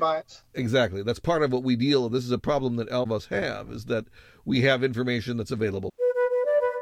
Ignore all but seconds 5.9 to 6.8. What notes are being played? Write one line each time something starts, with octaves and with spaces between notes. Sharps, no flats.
B4
B4
B4
D5
B4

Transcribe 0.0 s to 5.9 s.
bias. Exactly. That's part of what we deal with. This is a problem that all of us have is that we have information that's available